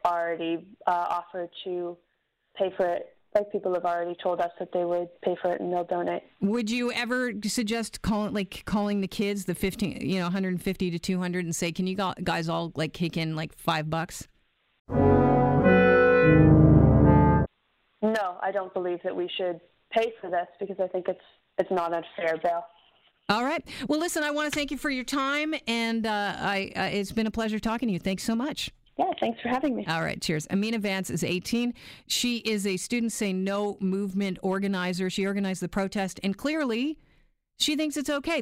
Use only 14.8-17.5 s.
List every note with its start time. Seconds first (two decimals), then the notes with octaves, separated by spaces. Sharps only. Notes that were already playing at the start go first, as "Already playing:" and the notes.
14.90 F#1 C#3 B3
15.61 F#3 C4 A4 B4
16.24 G#1 D2 C3 D#3
16.98 D3 F3